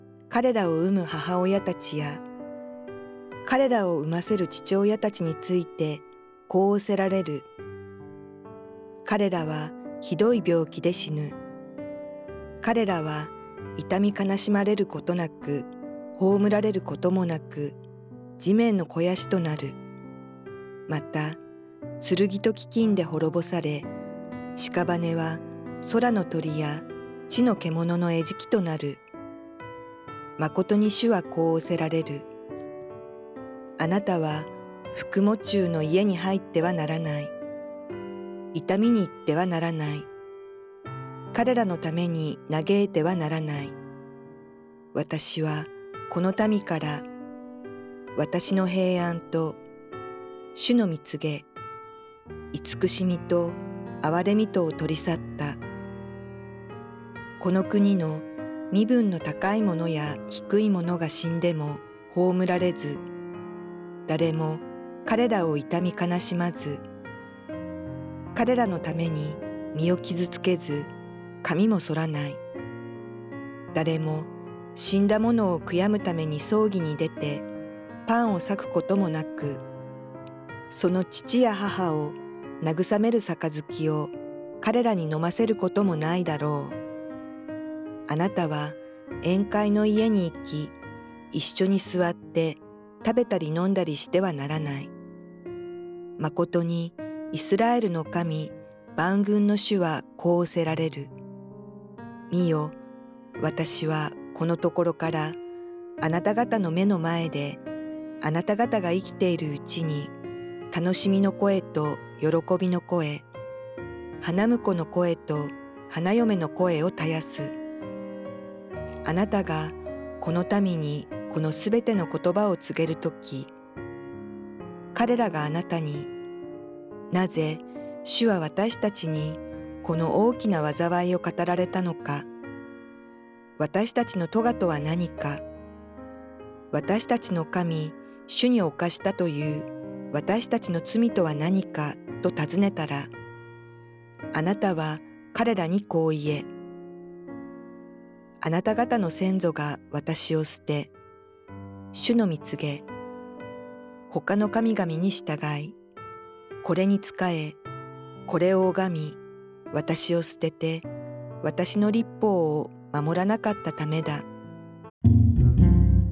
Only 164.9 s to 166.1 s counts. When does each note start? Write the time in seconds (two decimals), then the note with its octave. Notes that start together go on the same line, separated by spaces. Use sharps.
165.04 F2 A2 A#3
165.36 A#1 D#2 B2
165.58 C2 G2 E3 F3